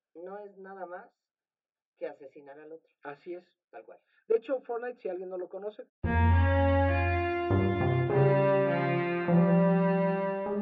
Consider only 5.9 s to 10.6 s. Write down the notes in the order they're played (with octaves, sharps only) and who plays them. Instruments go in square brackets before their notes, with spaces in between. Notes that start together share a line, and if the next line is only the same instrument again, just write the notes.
[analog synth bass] F2 [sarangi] A#3
[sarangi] C#4
F4
[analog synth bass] G2
C3
[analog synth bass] C#3 [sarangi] G3
[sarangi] F3
[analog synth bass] F3 [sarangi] G3
[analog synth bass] G#3